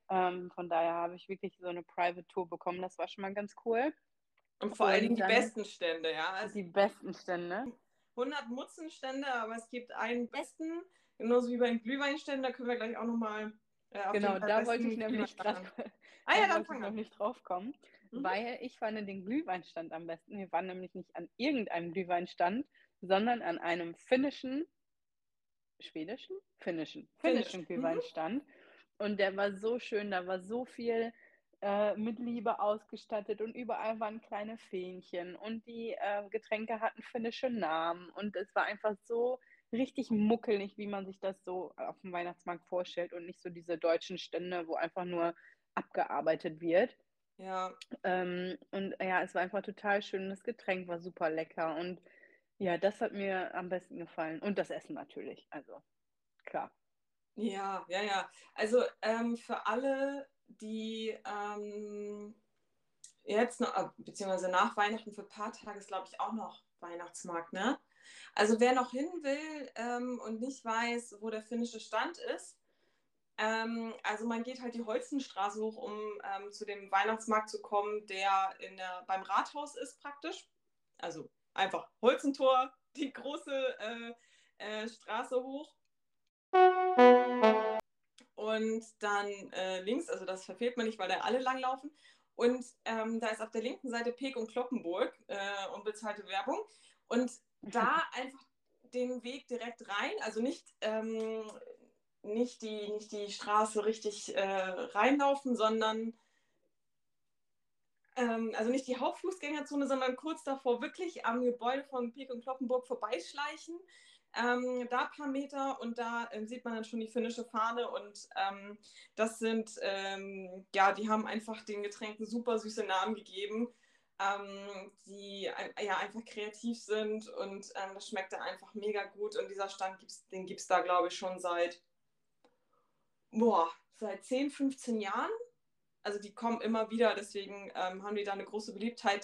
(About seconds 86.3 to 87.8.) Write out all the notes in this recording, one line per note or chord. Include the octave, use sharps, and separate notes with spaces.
F#4
B3
A3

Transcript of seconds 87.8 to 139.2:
Und dann äh, links, also das verfehlt man nicht, weil da alle langlaufen. Und ähm, da ist auf der linken Seite Peek und Kloppenburg, äh, unbezahlte Werbung. Und da einfach den Weg direkt rein, also nicht, ähm, nicht, die, nicht die Straße richtig äh, reinlaufen, sondern ähm, also nicht die Hauptfußgängerzone, sondern kurz davor wirklich am Gebäude von Pik und Kloppenburg vorbeischleichen. Ähm, da ein paar Meter und da äh, sieht man dann schon die finnische Fahne und ähm, das sind, ähm, ja, die haben einfach den Getränken super süße Namen gegeben ähm, die ja einfach kreativ sind und ähm, das schmeckt da einfach mega gut. Und dieser Stand gibt's, den gibt es da, glaube ich, schon seit, boah, seit 10, 15 Jahren. Also die kommen immer wieder, deswegen ähm, haben die da eine große Beliebtheit.